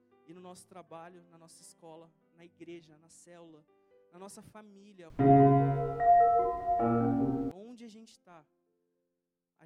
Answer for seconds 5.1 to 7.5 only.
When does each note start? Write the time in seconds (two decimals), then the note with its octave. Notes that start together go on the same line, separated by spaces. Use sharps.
5.19 C#3 F5
5.40 F#4
5.60 A#4
5.80 A#4
6.00 F5
6.20 A#4
6.39 F#4
6.60 F5
6.79 A#2 A#4
7.00 C#4
7.20 C3 A#4